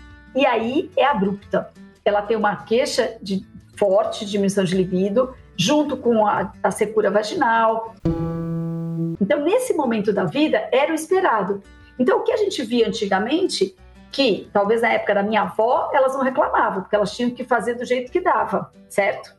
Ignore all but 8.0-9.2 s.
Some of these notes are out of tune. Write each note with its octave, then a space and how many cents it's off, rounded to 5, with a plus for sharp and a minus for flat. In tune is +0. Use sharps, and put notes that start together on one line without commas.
E3 +10